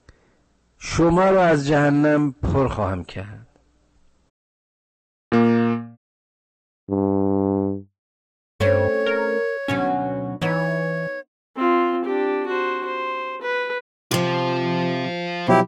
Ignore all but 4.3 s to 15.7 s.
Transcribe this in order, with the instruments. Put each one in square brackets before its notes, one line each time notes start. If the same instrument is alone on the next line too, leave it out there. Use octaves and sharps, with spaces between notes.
[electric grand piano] A#2 A#3
[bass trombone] G2
[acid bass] G2 [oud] A3 C4 C#4 [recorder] C#5
[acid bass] A#4
[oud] D2 B2 F#3 [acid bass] C#4
[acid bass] E3 [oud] B3 D#4 [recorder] C#5
[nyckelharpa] C4 F4
D4 G4
F#4 C5
C5
B4
[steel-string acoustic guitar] C3 F3 [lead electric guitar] F4 C5
[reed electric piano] B2 F3 F#3 [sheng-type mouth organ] E4 G4